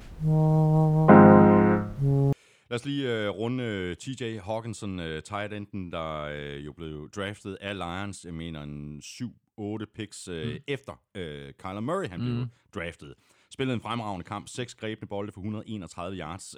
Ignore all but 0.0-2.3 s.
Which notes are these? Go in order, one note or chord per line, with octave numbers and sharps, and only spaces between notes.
D#3
G#2 F3 G#3 C4 F4
C#3